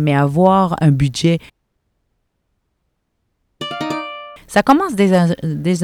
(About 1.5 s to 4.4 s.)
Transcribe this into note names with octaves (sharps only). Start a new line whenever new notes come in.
D5
F5
D#4
D5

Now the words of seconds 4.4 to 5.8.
Ça commence dès un, dès